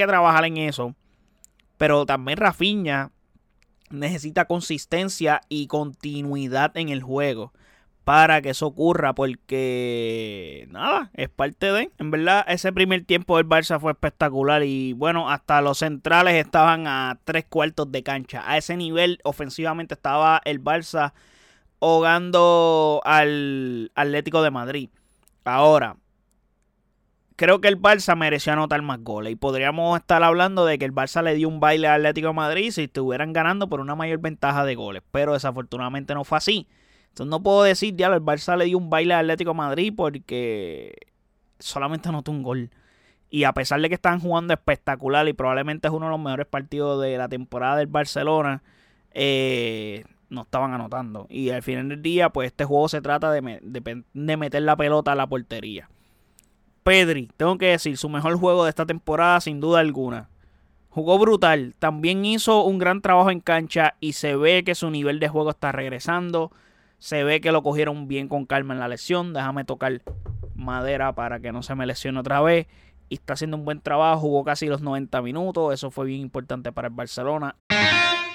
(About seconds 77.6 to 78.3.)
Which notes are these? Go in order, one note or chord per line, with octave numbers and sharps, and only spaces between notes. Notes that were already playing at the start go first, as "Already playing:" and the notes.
G#3
D#4
F4